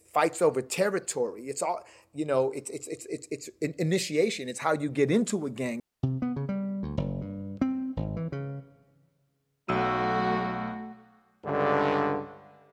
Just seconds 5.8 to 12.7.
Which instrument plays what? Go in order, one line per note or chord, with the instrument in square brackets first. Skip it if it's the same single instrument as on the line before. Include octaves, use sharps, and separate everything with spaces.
[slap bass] C3
B3
C#3
G3
D2
F#1
G2
C4
G#1
E3
C#3
[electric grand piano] B1 E6 D#7 [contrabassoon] F#3 [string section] A3 F#4
[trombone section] C#2 G2 D3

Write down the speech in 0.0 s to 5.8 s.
Fights over territory. It's all you know it's it's it's it's, it's initiation. It's how you get into a gang.